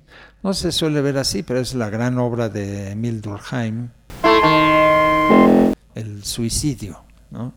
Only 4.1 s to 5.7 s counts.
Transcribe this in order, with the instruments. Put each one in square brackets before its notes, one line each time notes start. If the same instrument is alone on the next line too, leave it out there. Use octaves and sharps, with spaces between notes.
[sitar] A3 E4 [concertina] C6
[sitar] D#3
[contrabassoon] F1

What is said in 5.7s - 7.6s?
El suicidio, ¿no?